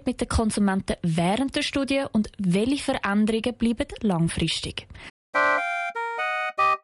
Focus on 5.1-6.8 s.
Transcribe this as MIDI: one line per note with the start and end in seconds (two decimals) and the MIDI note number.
5.35 5.57 62
5.35 5.57 72
5.35 5.57 76
5.35 5.57 79
5.57 5.89 77
5.57 5.89 79
5.95 6.18 70
6.18 6.49 75
6.18 6.49 78
6.58 6.73 67
6.58 6.73 75